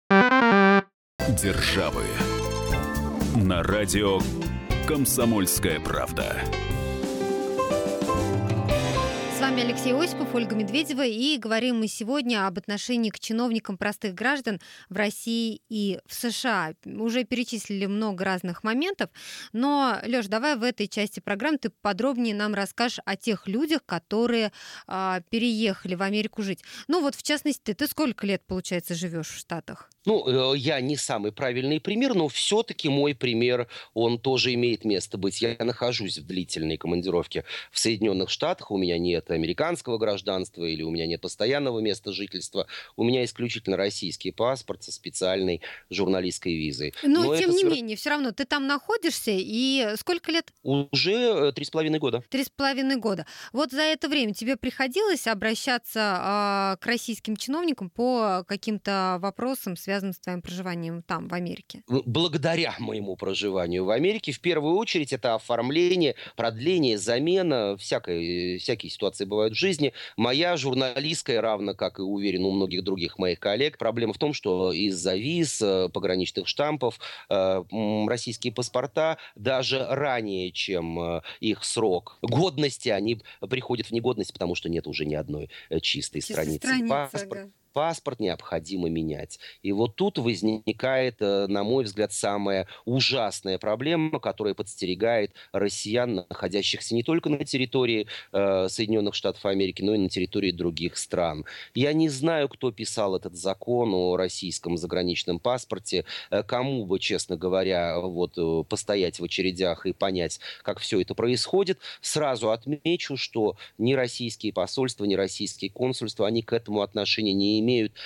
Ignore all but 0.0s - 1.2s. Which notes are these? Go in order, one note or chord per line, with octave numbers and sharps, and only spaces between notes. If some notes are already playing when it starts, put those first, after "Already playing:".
G3
B3
C4
A#3
G3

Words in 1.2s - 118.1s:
державы. На радио «Комсомольская правда». С вами Алексей Осипов, Ольга Медведева, и говорим мы сегодня об отношении к чиновникам простых граждан в России и в США. Уже перечислили много разных моментов, но, Лёш, давай в этой части программы ты подробнее нам расскажешь о тех людях, которые а, переехали в Америку жить. Ну вот, в частности, ты сколько лет, получается, живешь в Штатах? Ну, э, я не самый правильный пример, но все-таки мой пример, он тоже имеет место быть. Я нахожусь в длительной командировке в Соединенных Штатах, у меня нет американского гражданства или у меня нет постоянного места жительства, у меня исключительно российский паспорт со специальной журналистской визой. Но, но тем не свер... менее, все равно ты там находишься, и сколько лет? Уже э, три с половиной года. Три с половиной года. Вот за это время тебе приходилось обращаться э, к российским чиновникам по каким-то вопросам, связанным связано с твоим проживанием там, в Америке? Благодаря моему проживанию в Америке, в первую очередь, это оформление, продление, замена, всякой, всякие ситуации бывают в жизни. Моя журналистская, равно как и уверен у многих других моих коллег, проблема в том, что из-за виз, э, пограничных штампов, э, российские паспорта даже ранее, чем э, их срок годности, они приходят в негодность, потому что нет уже ни одной чистой, чистой страницы. страницы Паспорт, ага паспорт необходимо менять. И вот тут возникает, э, на мой взгляд, самая ужасная проблема, которая подстерегает россиян, находящихся не только на территории э, Соединенных Штатов Америки, но и на территории других стран. Я не знаю, кто писал этот закон о российском заграничном паспорте, э, кому бы, честно говоря, вот э, постоять в очередях и понять, как все это происходит. Сразу отмечу, что ни российские посольства, ни российские консульства, они к этому отношения не имеют,